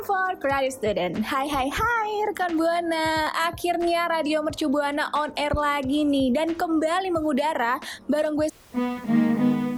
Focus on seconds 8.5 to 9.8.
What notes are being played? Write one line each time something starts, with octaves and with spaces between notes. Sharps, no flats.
B3
D#3 G#3 A#3
B3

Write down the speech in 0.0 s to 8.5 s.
for Creative Student. Hai hai hai rekan Buana, akhirnya Radio Mercu Buana on air lagi nih dan kembali mengudara bareng gue